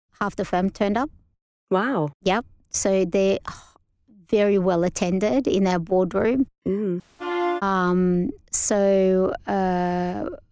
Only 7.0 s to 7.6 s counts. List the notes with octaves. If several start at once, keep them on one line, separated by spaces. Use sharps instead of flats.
D4 F4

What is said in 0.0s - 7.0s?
Half the firm turned up. Wow. Yep. So they're very well attended in our boardroom. Mm.